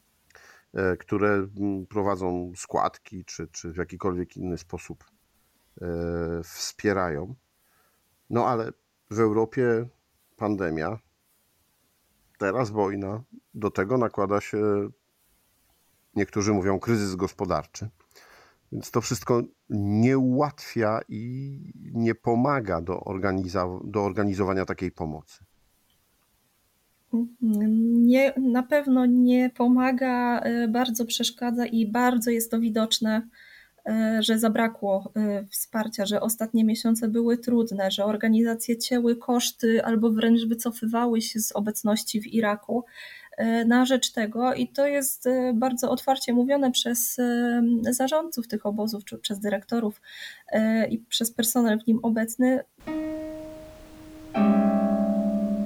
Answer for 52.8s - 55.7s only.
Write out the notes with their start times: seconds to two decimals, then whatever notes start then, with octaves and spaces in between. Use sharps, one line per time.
52.87 D#4
54.34 G3 G#3 C#4 E5 G5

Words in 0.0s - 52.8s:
yy, które prowadzą składki, czy, czy w jakikolwiek inny sposób wspierają. No ale w Europie pandemia, teraz wojna, do tego nakłada się, niektórzy mówią, kryzys gospodarczy. Więc to wszystko nie ułatwia i nie pomaga do, organiza- do organizowania takiej pomocy. Nie, na pewno nie pomaga, e, bardzo przeszkadza i bardzo jest to widoczne E, że zabrakło e, wsparcia, że ostatnie miesiące były trudne, że organizacje cięły koszty albo wręcz wycofywały się z obecności w Iraku e, na rzecz tego. I to jest bardzo otwarcie mówione przez zarządców tych obozów, czy przez dyrektorów i przez personel w nim obecny,